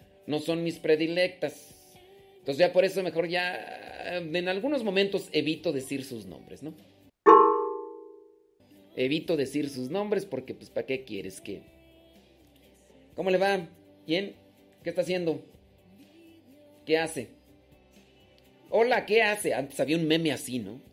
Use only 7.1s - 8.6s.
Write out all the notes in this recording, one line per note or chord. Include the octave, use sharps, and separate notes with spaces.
E4 G4 G#4 A#4 A5 C6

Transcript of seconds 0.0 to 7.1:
no son mis predilectas. Entonces ya por eso mejor ya, en algunos momentos evito decir sus nombres, ¿no?